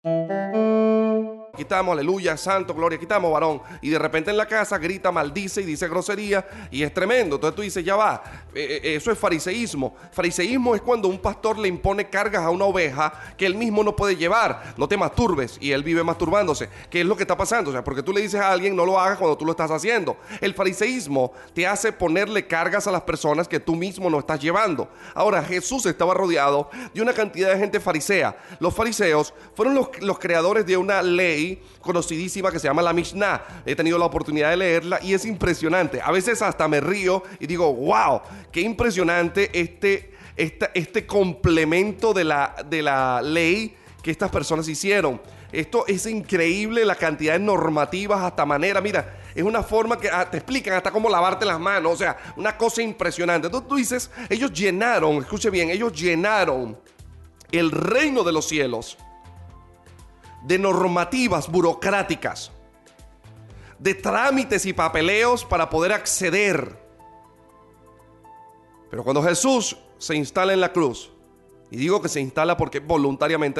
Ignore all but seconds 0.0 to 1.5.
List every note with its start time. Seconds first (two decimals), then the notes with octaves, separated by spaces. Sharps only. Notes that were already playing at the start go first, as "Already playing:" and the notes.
0.05 E3
0.29 G3
0.53 A3